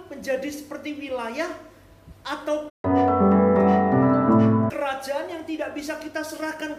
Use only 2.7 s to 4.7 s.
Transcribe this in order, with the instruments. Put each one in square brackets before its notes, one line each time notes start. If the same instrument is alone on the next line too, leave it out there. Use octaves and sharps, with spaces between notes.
[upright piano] F#2 [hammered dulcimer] B3
[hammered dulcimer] A3
[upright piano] G3
[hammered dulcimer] E3
[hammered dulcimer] F#3 [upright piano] G3
[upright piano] C3 [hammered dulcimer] D4
[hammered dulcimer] E4
D4
[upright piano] A2